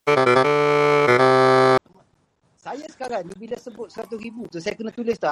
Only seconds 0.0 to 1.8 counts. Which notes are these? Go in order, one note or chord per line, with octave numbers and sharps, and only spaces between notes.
D3
C3
B2
C3
D3
B2
C3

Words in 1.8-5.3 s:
saya sekarang ni bila sebut 100 ribu tu saya kena tulis tau.